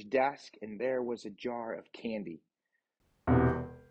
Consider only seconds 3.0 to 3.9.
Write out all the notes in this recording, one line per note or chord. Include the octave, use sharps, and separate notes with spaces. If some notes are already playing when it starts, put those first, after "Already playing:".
E1 E2 C3